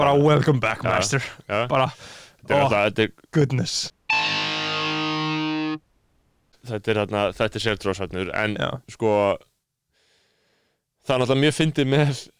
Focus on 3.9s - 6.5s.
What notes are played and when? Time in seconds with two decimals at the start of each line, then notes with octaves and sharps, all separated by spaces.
4.10 D#3 A5